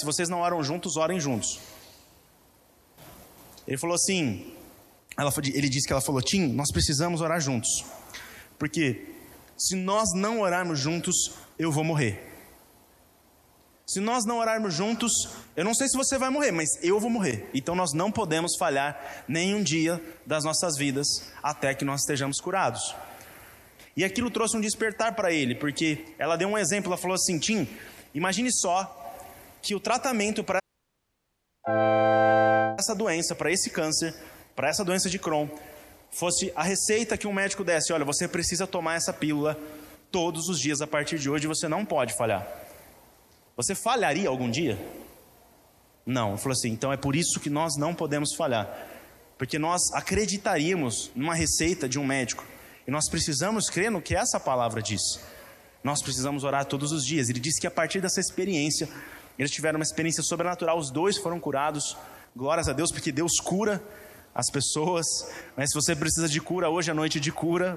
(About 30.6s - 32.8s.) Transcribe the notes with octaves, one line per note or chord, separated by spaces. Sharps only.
A2 C5 E5 G5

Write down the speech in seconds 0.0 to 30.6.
vocês não oram juntos, orem juntos. Ele falou assim: ela, ele disse que ela falou: Tim, nós precisamos orar juntos. Porque se nós não orarmos juntos, eu vou morrer. Se nós não orarmos juntos, eu não sei se você vai morrer, mas eu vou morrer. Então nós não podemos falhar nenhum dia das nossas vidas até que nós estejamos curados. E aquilo trouxe um despertar para ele, porque ela deu um exemplo, ela falou assim: Tim, imagine só que o tratamento para